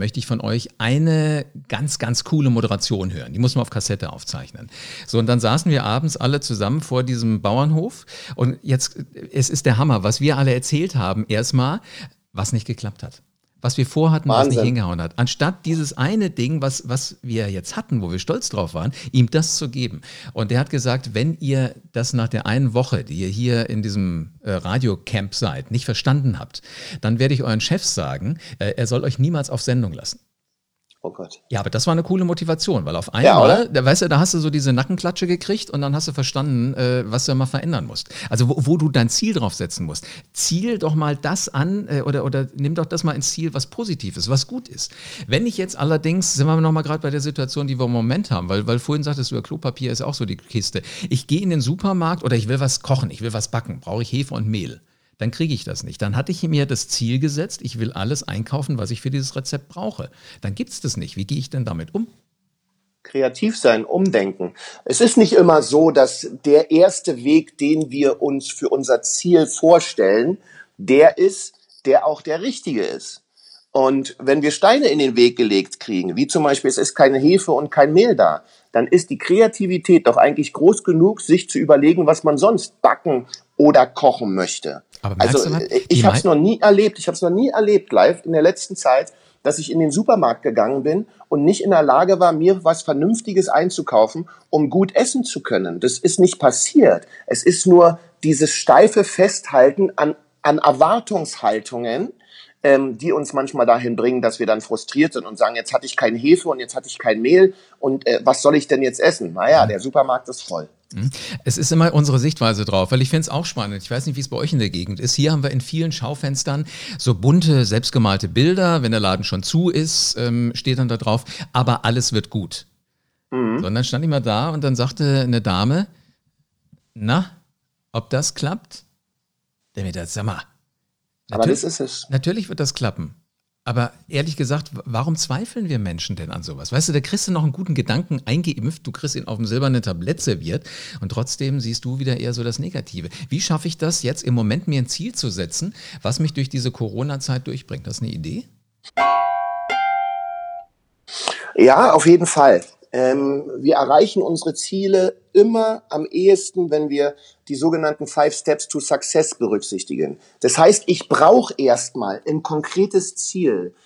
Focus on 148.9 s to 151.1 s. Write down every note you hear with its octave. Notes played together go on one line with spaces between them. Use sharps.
F5 G5 B5 C#6
F5 G5